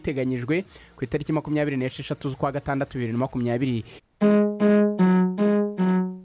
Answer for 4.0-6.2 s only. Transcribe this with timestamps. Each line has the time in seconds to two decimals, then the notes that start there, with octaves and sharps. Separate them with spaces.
4.22 G#3
4.60 G#3
4.99 F#3
5.38 G#3
5.78 F#3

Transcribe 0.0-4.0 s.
iteganyijwe ku itariki makumyabiri n'esheshatu z'ukwa gatandatu bibiri na makumyabiri